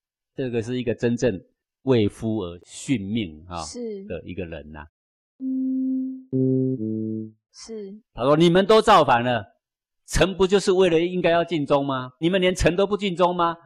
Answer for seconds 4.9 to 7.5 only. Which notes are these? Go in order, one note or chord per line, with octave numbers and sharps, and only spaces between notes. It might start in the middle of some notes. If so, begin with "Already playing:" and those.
C4
C3
A2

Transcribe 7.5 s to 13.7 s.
是，他说：“你们都造反了。”臣不就是为了应该要尽忠吗？你们连臣都不尽忠吗？